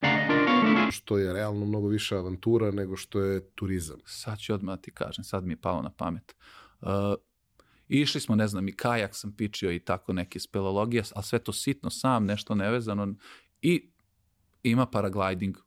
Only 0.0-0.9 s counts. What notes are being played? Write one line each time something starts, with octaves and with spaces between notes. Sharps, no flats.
D2 C#3 D5 F5 F#5 A#5
D#5
D4 F4 A#4 D5
B3 C#4 C#5 F5
A3 D4 E4
C#4 E4 F4 G#4